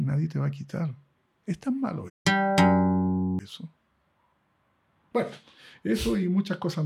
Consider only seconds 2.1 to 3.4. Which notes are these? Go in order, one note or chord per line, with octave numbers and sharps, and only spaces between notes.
G3
F#2